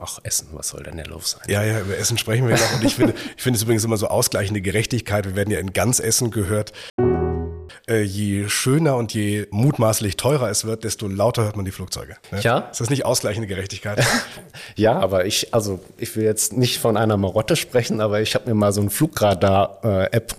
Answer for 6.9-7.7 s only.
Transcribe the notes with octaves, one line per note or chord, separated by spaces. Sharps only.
E2 B2 F#4
F#4